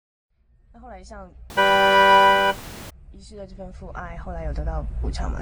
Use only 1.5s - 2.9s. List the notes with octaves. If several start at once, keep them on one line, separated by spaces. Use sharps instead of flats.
G3 B4 G5 B5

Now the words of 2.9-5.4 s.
遗失的这份父爱，后来有得到补偿吗？